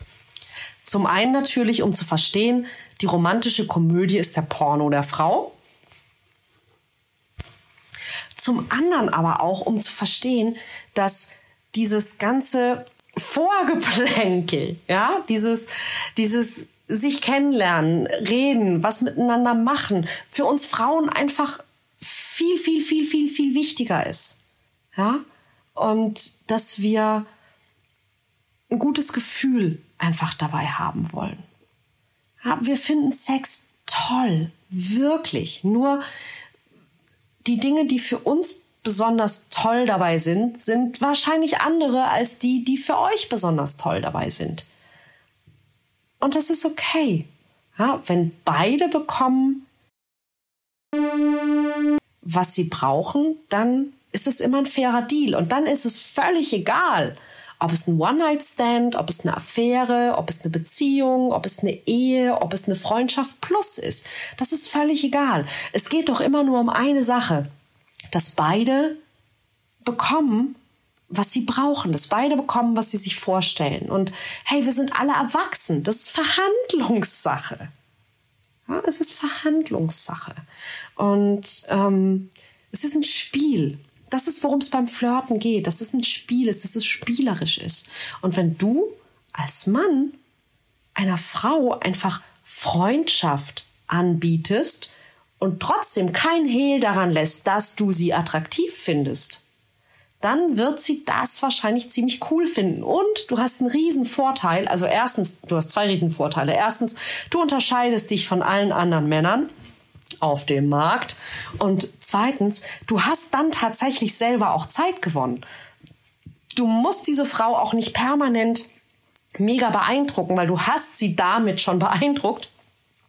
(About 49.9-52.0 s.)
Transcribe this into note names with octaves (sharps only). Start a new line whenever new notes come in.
D4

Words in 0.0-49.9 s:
Zum einen natürlich, um zu verstehen, die romantische Komödie ist der Porno der Frau. Zum anderen aber auch, um zu verstehen, dass dieses ganze Vorgeplänkel, ja, dieses, dieses sich kennenlernen, reden, was miteinander machen, für uns Frauen einfach viel, viel, viel, viel, viel wichtiger ist. Ja? Und dass wir ein gutes Gefühl einfach dabei haben wollen. Ja, wir finden Sex toll, wirklich. Nur die Dinge, die für uns besonders toll dabei sind, sind wahrscheinlich andere als die, die für euch besonders toll dabei sind. Und das ist okay. Ja, wenn beide bekommen,